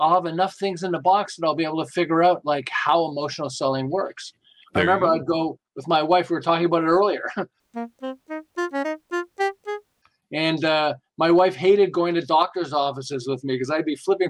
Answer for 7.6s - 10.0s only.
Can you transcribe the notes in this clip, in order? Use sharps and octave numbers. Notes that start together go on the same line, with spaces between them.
A#3
C4
D#4
F4
C#4
D#4
F4
G4
G#4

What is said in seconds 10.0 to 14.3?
and uh, my wife hated going to doctor's offices with me because I'd be flipping